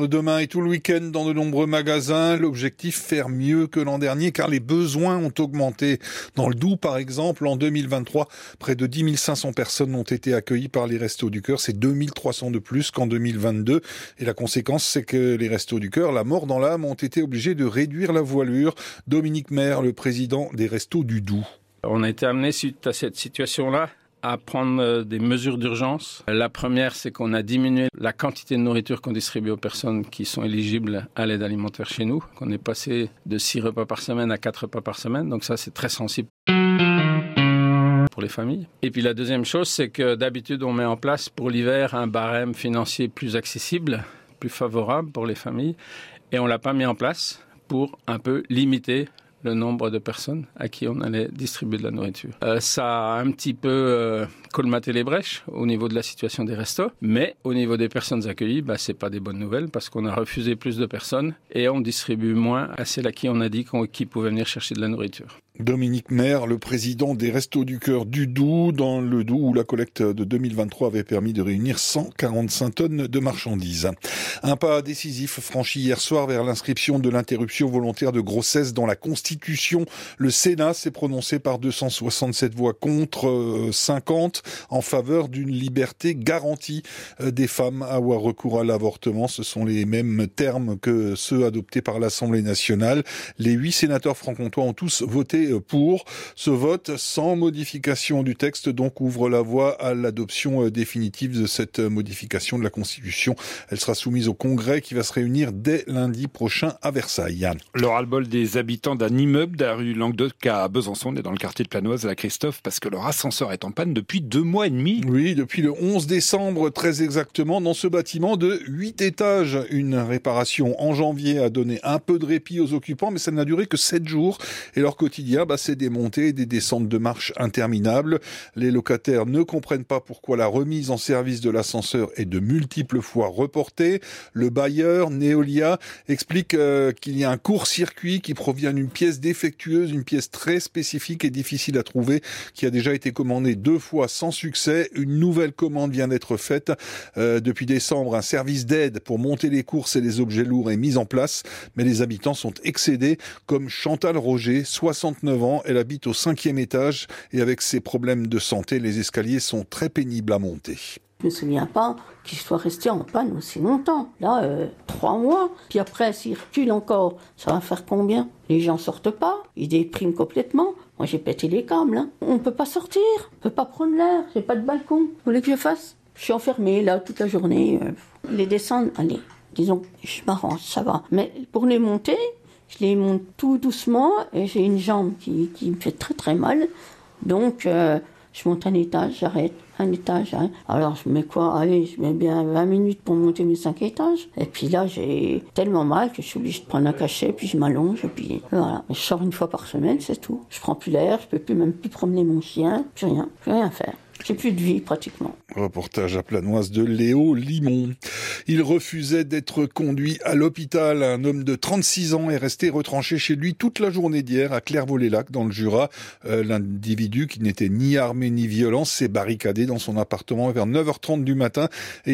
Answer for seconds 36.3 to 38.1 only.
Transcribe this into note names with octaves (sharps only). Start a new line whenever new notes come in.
F#3
F3
D#3
C#3